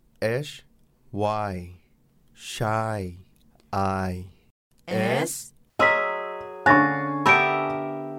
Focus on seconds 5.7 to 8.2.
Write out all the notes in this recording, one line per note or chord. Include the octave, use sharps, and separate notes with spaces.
F#3 G#4 A#4 D#5 C6 E6 B6
D3 C#4 F5 G#5 C#6 F#6 A6 A#6
B3 D4 G4 A4 A#4 E5 B5 D7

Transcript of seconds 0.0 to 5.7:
h y shy i S